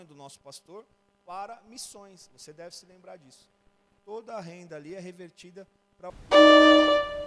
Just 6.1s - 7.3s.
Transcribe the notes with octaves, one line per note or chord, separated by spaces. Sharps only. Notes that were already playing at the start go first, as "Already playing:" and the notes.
D#4 D5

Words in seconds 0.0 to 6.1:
do nosso pastor para missões. Você deve se lembrar disso. Toda a renda ali é revertida para